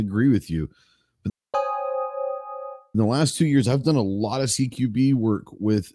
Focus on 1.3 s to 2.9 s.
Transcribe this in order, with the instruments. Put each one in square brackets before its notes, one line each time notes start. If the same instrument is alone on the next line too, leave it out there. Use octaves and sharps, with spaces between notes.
[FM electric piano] C5 C#5 G5 G#5 D#6